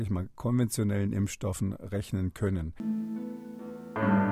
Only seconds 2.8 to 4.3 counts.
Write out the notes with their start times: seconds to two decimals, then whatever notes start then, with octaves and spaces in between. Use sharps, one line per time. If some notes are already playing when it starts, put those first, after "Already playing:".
Already playing: E3 A3 E4
3.16 B3
3.59 E2
3.96 A2
4.02 G2 G3